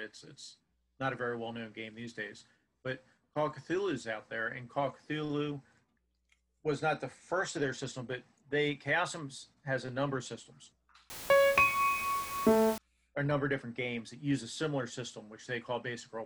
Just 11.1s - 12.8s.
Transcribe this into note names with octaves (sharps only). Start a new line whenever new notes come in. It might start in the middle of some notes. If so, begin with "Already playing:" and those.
C#5
C#6 D#7
A3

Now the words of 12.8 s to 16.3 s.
a number of different games that use a similar system, which they call basic role